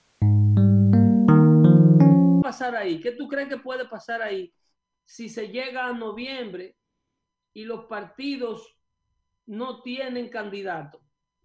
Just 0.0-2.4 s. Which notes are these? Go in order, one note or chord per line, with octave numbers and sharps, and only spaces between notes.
G#2
G3
A#3
D#3
F3
C#4